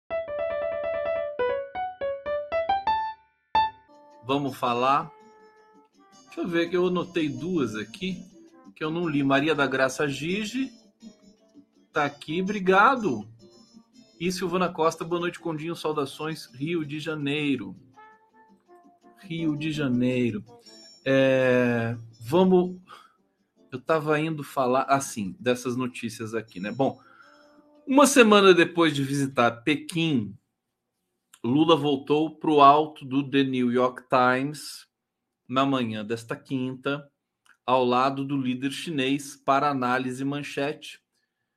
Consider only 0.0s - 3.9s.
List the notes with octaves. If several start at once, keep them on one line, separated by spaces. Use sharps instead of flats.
E5
D5
E5
D5
E5
D5
E5
D5
E5
D5
B4
C#5
F#5
C#5
D5
E5
G5
A5
A5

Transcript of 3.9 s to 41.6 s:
vamos falar. Deixa eu ver que eu anotei duas aqui que eu não li. Maria da Graça Gigi tá aqui, obrigado. E Silvana Costa, boa noite, Condinho. Saudações, Rio de Janeiro. Rio de Janeiro. É, vamos eu estava indo falar assim dessas notícias aqui, né? Bom, uma semana depois de visitar Pequim, Lula voltou para o alto do The New York Times na manhã desta quinta, ao lado do líder chinês para análise manchete.